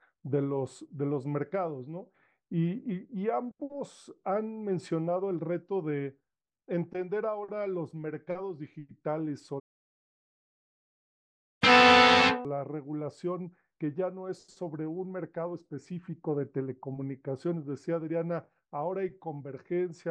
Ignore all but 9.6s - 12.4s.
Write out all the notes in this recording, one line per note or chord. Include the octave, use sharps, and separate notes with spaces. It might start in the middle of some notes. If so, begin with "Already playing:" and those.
B3 C4 A4